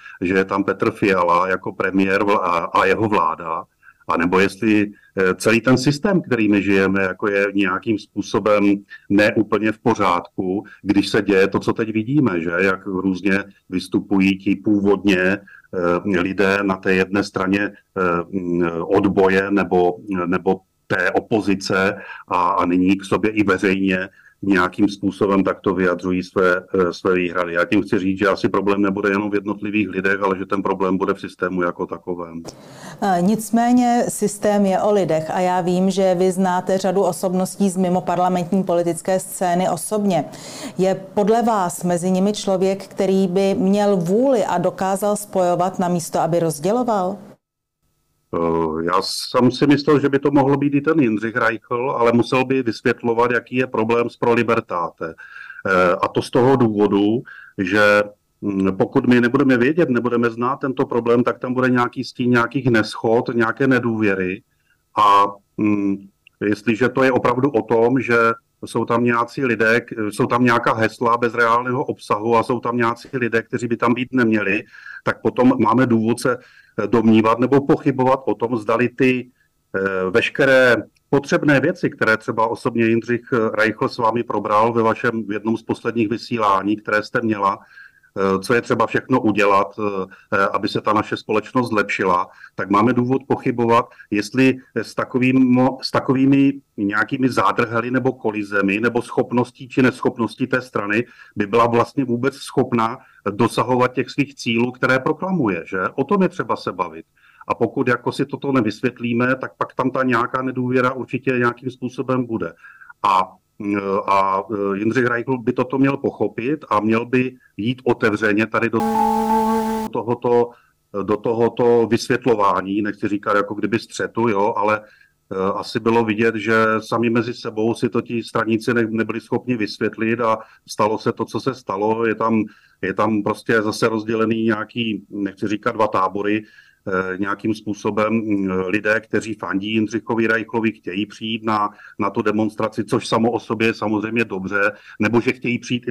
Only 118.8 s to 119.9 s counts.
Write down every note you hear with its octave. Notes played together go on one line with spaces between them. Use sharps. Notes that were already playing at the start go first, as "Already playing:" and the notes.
Already playing: A3 G#5
A5
G#5
A5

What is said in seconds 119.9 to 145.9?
tohoto, do tohoto vysvětlování, nechci říkat jako kdyby střetu, jo, ale asi bylo vidět, že sami mezi sebou si to ti straníci ne, nebyli schopni vysvětlit a stalo se to, co se stalo. Je tam je tam prostě zase rozdělený nějaký, nechci říkat dva tábory, Eh, nějakým způsobem mm, lidé, kteří fandí Jindřichovi Rajchlovi, chtějí přijít na, na tu demonstraci, což samo o sobě je samozřejmě dobře, nebo že chtějí přijít i